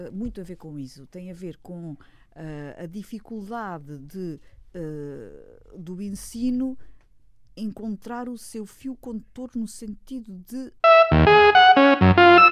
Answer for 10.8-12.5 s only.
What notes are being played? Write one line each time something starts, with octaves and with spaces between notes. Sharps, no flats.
E5
D#2
G#4
F#5
C#4
F#2
F4
E6